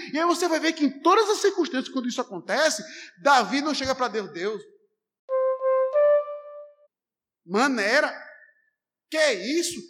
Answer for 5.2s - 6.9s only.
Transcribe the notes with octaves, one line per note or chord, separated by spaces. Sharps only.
C5
C5
D5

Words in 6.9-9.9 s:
maneira, que é isso?